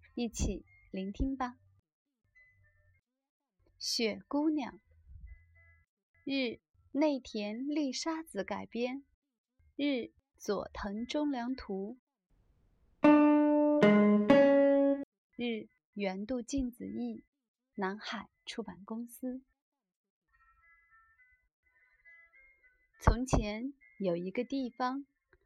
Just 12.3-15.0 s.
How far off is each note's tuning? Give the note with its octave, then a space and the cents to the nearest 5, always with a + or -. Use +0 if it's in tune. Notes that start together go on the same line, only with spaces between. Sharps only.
D4 +20
G#3 +0
C#4 +10